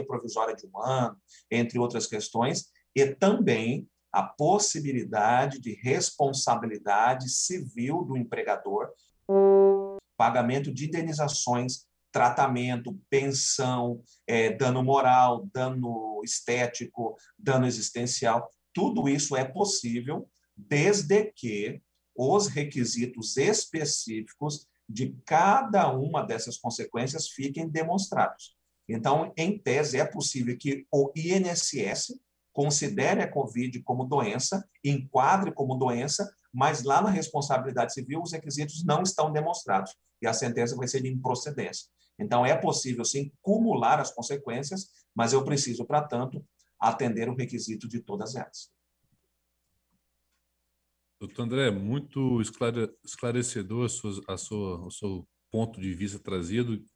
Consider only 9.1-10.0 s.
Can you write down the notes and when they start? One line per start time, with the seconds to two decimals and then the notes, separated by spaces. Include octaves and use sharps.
9.29 G3